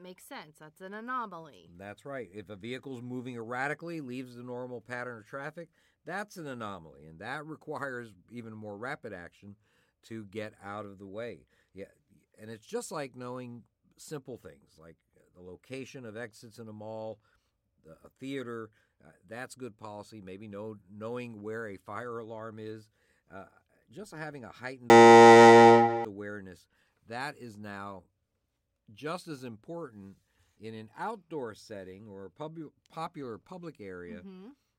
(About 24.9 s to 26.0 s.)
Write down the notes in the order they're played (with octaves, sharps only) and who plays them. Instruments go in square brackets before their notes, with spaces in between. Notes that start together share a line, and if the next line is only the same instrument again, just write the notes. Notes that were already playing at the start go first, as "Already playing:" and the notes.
Already playing: [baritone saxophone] A#2